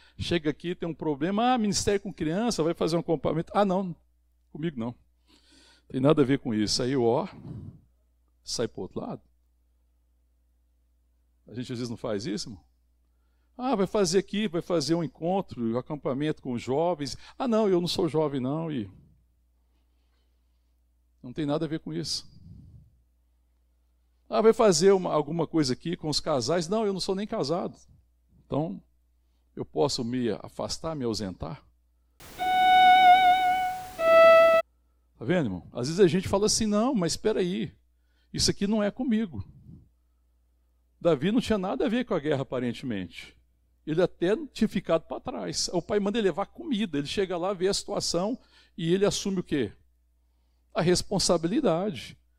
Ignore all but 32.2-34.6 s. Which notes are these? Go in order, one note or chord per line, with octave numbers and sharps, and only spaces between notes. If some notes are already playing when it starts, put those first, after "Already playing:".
F#5
E5